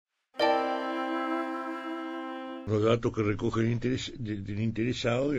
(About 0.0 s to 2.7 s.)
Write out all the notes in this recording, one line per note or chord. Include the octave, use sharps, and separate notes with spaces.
C4 E4 A#4 D5 D#5 G5 A5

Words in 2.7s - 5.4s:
los datos que recoge el de- del interesado y